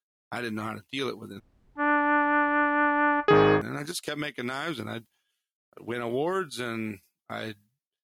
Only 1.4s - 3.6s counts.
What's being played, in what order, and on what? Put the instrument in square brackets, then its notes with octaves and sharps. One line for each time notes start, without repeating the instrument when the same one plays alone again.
[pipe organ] D4
[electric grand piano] G#1 D#3 G#4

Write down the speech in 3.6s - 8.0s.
And I just kept making knives and I'd, I'd win awards and I